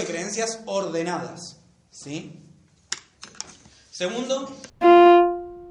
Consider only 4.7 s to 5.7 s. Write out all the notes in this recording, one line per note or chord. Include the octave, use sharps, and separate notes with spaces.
F4